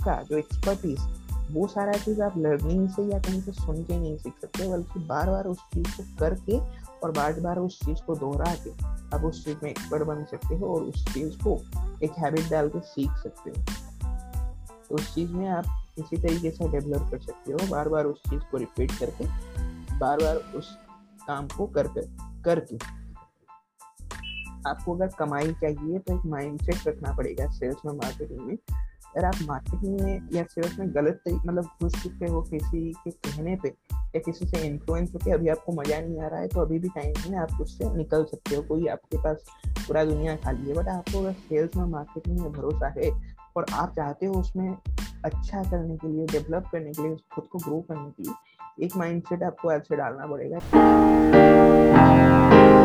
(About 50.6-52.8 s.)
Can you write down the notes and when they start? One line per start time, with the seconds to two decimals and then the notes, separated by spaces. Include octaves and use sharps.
50.73 D#2 D#3 A#3 D#4 G#4
51.33 D#3 A#3 D4 G4
51.91 F2 C3 D#3
52.51 D#3 G#3 C4 G4 A#4